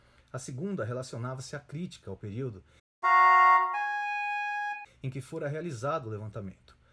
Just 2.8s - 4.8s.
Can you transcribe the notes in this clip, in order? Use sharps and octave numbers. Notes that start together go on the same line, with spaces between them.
F#4 F5 A#5
G#5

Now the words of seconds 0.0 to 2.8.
A segunda relacionava-se à crítica ao período